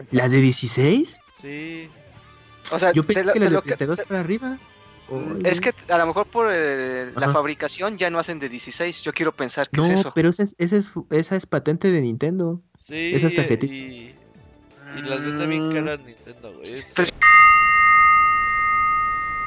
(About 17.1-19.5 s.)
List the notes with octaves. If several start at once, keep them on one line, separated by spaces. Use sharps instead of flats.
D#6 A#6 C7